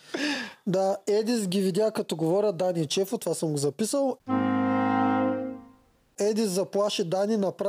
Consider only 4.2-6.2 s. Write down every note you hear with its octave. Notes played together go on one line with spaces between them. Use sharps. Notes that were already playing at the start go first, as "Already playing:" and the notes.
G#2 A#3 C4